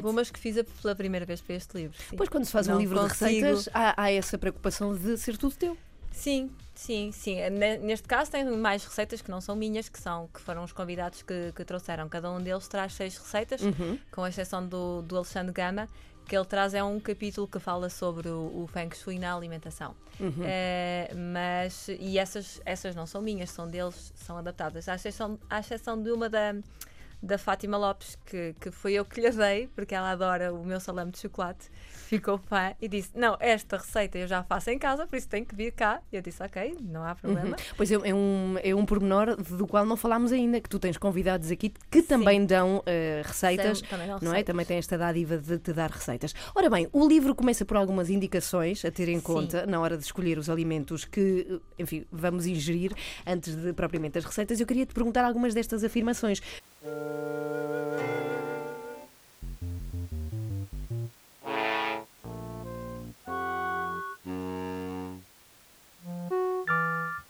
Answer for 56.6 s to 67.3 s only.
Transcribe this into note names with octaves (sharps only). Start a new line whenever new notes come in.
D3 A#4
B2 C4 D4
F1
F2
F1
F2
D#2
A2
G2
G1
A#2
A2 C#3
A#1 A3
C5
F2 G4 F#5 C#6 F#6
F#2
F3
F#4
E3 D6 F6 A6